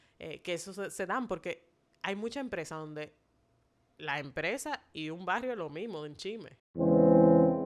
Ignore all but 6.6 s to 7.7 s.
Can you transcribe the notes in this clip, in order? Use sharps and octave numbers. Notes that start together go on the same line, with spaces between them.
E2 C#3 E3 G#3 C4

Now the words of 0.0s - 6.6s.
eh, que eso se, se dan porque hay muchas empresas donde la empresa y un barrio es lo mismo, de un chisme.